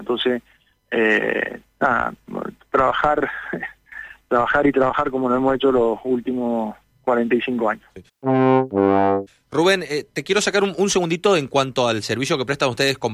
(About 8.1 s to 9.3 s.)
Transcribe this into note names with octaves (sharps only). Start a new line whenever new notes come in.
C3
G2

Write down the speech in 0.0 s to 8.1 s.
Entonces, eh, trabajar trabajar y trabajar como lo hemos hecho los últimos 45 años.